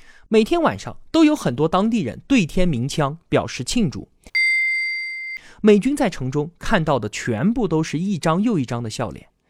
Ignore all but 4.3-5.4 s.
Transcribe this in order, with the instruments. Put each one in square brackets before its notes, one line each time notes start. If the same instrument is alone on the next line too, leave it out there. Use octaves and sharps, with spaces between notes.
[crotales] C7